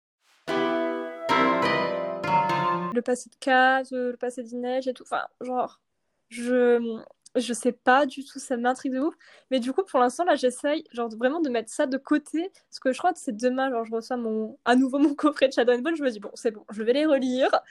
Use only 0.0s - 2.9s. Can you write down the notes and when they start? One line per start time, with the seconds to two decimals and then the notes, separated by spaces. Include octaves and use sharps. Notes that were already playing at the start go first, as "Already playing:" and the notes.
0.48 B3 E4 G4 E5
1.29 F3 G3 C4 E4 A#4
1.62 B4 D5 D#5
2.23 F#3 F4
2.49 F3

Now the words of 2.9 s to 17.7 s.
le passé de Kaz, le passé d'Inej et tout. Enfin, genre, je je sais pas du tout, ça m'intrigue de ouf. Mais du coup, pour l'instant, là, j'essaye genre vraiment de mettre ça de côté. Parce que je crois que c'est demain, genre, je reçois mon... à nouveau mon coffret de Shadow and Bone. Je me dis, bon, c'est bon, je vais les relire.